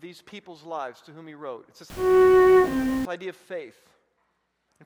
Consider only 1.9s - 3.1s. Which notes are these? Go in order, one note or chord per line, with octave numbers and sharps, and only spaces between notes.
F#4
C4